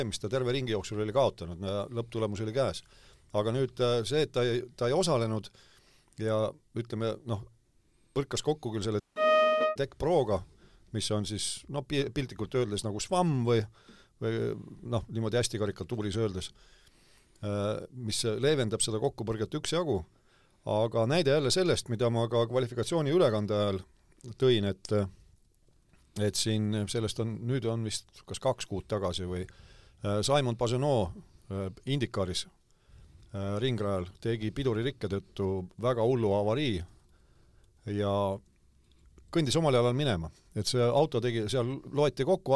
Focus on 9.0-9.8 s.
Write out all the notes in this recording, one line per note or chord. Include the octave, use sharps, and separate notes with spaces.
D#5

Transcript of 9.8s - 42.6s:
Tech Proga, mis on siis noh, piltlikult öeldes nagu SWAM või või noh, niimoodi hästi karikatuuris öeldes mis leevendab seda kokkupõrget üksjagu, aga näide jälle sellest, mida ma ka kvalifikatsiooni ülekande ajal tõin, et et siin sellest on, nüüd on vist kas kaks kuud tagasi või äh, Simon Pagenaud äh, Indikaris ringrajal tegi piduririkke tõttu väga hullu avarii ja kõndis omal jalal minema. et see auto tegi, seal loeti kokku